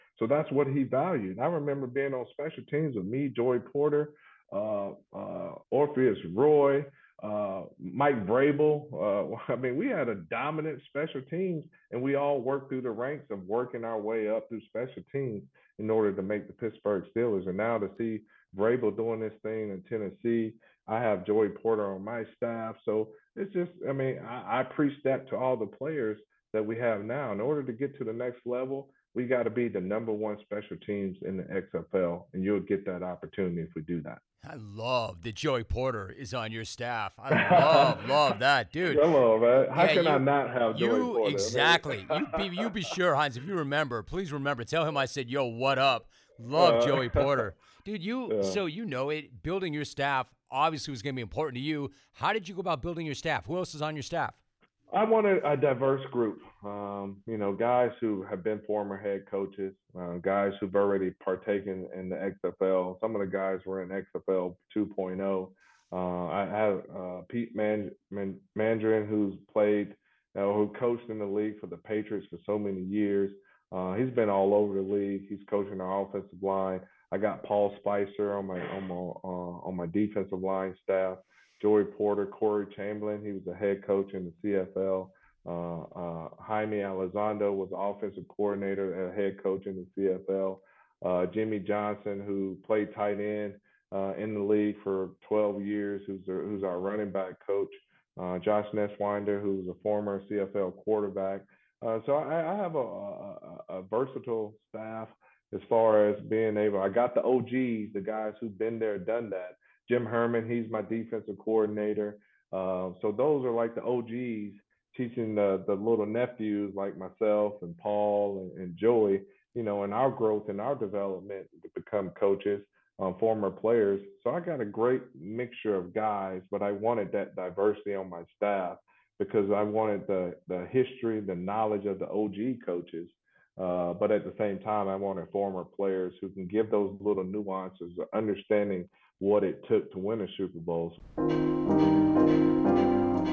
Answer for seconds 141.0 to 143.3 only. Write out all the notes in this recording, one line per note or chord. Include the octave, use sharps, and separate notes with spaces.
D#3 C4 F4
G2 D#3 G3 D#4
D#3 C4 F4
G2 G3 C4 F4
F3 D#4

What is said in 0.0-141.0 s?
So that's what he valued. I remember being on special teams with me, Joey Porter, uh, uh, Orpheus Roye, uh, Mike Vrabel. Uh, I mean, we had a dominant special teams, and we all worked through the ranks of working our way up through special teams in order to make the Pittsburgh Steelers. And now to see Vrabel doing this thing in Tennessee, I have Joey Porter on my staff. So it's just, I mean, I, I preach that to all the players that we have now. In order to get to the next level, we got to be the number one special teams in the XFL, and you'll get that opportunity if we do that. I love that Joey Porter is on your staff. I love, love that, dude. Hello, man. How yeah, can you, I not have Joey you, Porter? Exactly. you be you be sure, Hines. If you remember, please remember. Tell him I said, "Yo, what up?" Love uh, Joey Porter, dude. You yeah. so you know it. Building your staff obviously was going to be important to you. How did you go about building your staff? Who else is on your staff? I wanted a, diverse group. Um, you know, guys who have been former head coaches, uh, guys who've already partaken in the XFL. Some of the guys were in XFL 2.0. Uh, I have uh, Pete Man- Man- Mangurian, who's played, uh, who coached in the league for the Patriots for so many years. Uh, he's been all over the league. He's coaching our offensive line. I got Paul Spicer on my on my uh, on my defensive line staff. Joey Porter, Corey Chamblin, he was a head coach in the CFL. Uh, uh, Jaime Elizondo was offensive coordinator and head coach in the CFL. Uh, Jimmy Johnson, who played tight end uh, in the league for 12 years, who's our, who's our running back coach. Uh, Josh Neiswander, who's a former CFL quarterback. Uh, so I, I have a, a, a, versatile staff as far as being able. I got the OGs, the guys who've been there, done that. Jim Herrmann, he's my defensive coordinator. Uh, so those are like the OGs teaching the the little nephews like myself and Paul and, and Joey, you know, in our growth and our development to become coaches, um, former players. So I got a great mixture of guys, but I wanted that diversity on my staff because I wanted the the history, the knowledge of the OG coaches. Uh, but at the same time, I wanted former players who can give those little nuances, understanding what it took to win a Super Bowl.